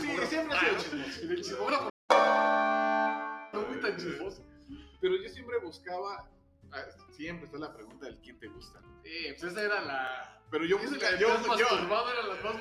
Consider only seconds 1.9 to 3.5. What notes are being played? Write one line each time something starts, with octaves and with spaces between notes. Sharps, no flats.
A3 D4 C#5 D5 G5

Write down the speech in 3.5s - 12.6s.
no fui tan chismoso. Pero yo siempre buscaba. ah, Siempre está la pregunta del quién te gusta. Sí, pues esa era la. Pero yo, Esa busca- la yo, yo, las más